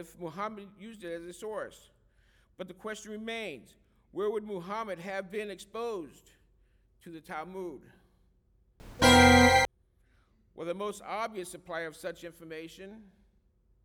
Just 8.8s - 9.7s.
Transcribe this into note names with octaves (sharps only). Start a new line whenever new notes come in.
F1 B3 E4 A#4 C5 G5 B6 C7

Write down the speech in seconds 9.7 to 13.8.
Well, the most obvious supplier of such information